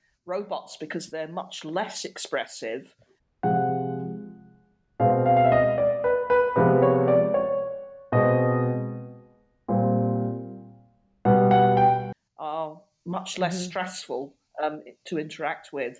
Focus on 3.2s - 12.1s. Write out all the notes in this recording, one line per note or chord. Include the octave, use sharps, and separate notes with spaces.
C3 F3 G#3 F#5
B2 G#3 C4 F5
F5
F5
E5
D#5
D5
B4
B4
C3 F3 G#3 B3 B4
C#5
D5
C#5
B2 G#3 C4 D#5
A#2 G3 C4
B2 G3 B3 F#5
F#5
G5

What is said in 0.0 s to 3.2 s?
Robots, because they're much less expressive,